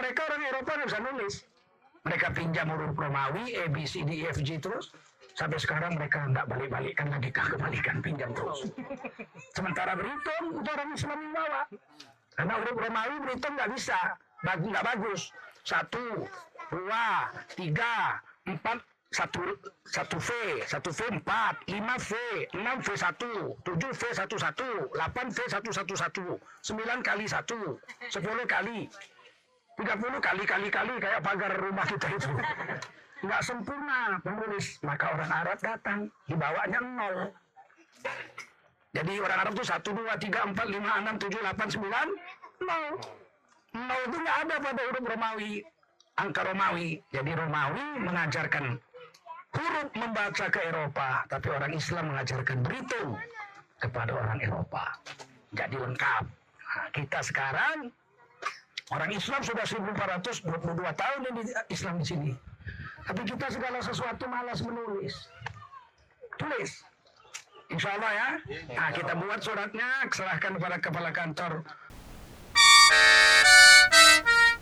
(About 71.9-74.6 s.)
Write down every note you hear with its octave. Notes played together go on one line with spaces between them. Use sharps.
A#5 C#6 D6
D4 A4 C#5 D#5 G5
D5 F#5
D#4 E5
A#4